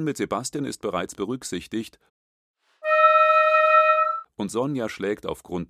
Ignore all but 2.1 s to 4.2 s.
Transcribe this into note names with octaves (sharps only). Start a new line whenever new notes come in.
D#5 E6